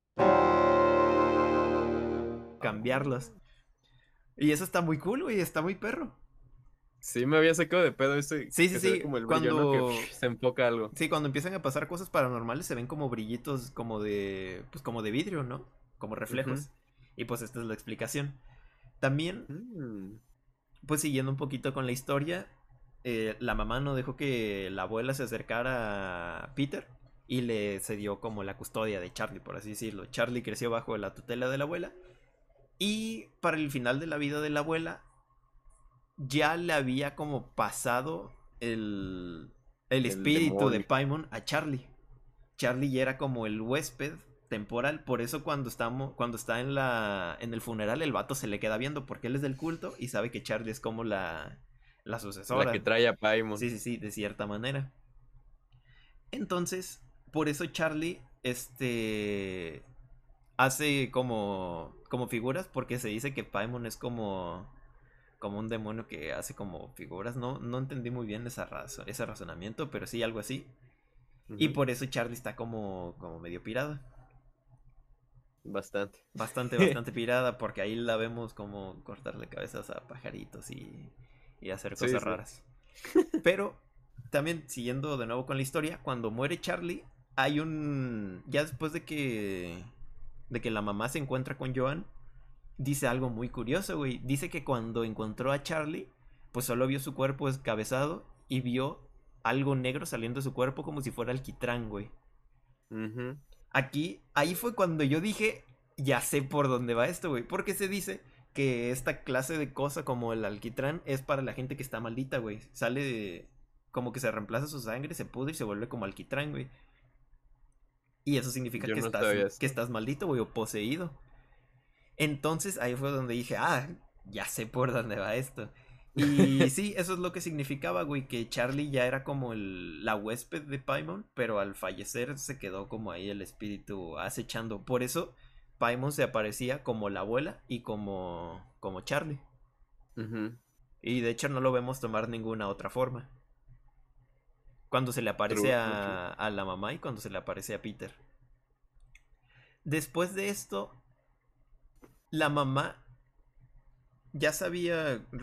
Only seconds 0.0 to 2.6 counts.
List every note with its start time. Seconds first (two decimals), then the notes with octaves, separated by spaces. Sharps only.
0.19 D#2 A#2 F#3 G3 C#4 C5